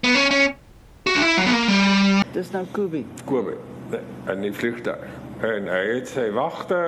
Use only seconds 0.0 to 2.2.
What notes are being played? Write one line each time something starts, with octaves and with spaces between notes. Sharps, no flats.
B3
C#4
C#4
F#4
D4
E4
F#3
B3
A#3
G3